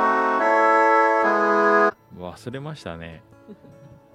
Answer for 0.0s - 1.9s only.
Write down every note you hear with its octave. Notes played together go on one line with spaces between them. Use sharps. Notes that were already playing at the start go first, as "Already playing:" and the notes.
Already playing: A3 C4 D#4 F#4
E4 A4 C#5 E5
G#3 B3 E4 G#4